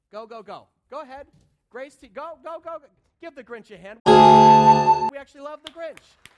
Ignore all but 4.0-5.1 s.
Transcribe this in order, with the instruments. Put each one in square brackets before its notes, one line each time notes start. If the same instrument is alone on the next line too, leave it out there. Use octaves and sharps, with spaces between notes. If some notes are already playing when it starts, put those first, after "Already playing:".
[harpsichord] D2 G#4 [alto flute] A5